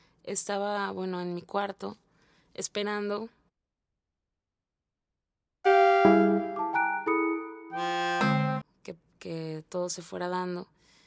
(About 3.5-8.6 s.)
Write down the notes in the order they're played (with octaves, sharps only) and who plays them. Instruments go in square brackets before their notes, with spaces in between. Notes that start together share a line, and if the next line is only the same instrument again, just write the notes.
[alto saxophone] G4 [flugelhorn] F5
[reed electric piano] G3 E4 G#4
[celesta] A5 D6
G5 G#5 A#5 F#6 D7
E4 G#4 A4 B5 D#6 C#7
[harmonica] F3 [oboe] G5
[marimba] D3 G#3 [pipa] C4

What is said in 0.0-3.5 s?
estaba, bueno, en mi cuarto, esperando